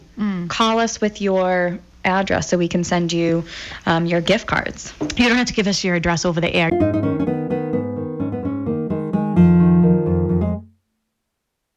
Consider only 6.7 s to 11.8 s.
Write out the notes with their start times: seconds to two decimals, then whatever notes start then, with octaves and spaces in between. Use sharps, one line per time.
6.71 F4
6.80 G#2 D#4
6.93 D#4
7.03 D#3 C#4
7.20 C#4
7.26 D#3 B3
7.50 D#3 B3
7.73 G#2 B3
7.96 D#3
8.19 G#2 C#4
8.32 B3
8.43 G#2 C#4
8.66 D#3 A#3
8.90 D#3 G#3
9.13 D#3 G#3
9.36 F2 F3
9.60 D#3
9.83 D#3
10.06 F2
10.29 F2
10.41 G#3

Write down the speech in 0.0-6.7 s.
Mm. call us with your address so we can send you um, your gift cards. You don't have to give us your address over the air.